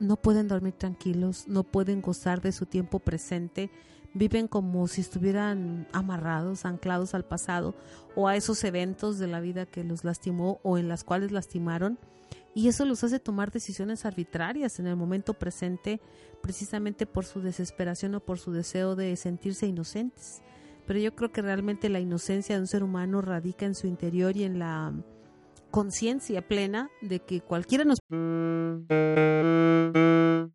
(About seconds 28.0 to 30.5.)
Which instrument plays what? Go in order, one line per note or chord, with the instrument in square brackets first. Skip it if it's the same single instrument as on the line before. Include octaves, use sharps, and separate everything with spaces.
[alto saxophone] E3
D#3
D#3
E3
E3